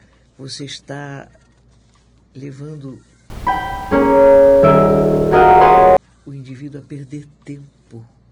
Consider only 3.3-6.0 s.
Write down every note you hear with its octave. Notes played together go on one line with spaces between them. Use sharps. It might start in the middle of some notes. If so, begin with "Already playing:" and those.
G5 B5
A#3 C#4 G#4
D#1 E5 D7
F#4 G#4 A#4 D#5 F5 F#5
B4 C#5 D#5 F#5 G#5 C6